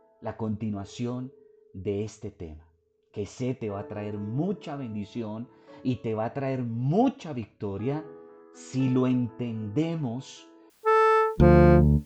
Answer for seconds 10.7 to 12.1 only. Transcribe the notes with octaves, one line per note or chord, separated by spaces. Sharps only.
A4
D2 F3